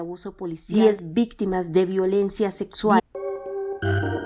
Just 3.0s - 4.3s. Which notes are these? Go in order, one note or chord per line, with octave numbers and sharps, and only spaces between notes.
G4 C#5
G4
G2 E4 G4 F5 F#6 G6
D4 E4 F#4 A#4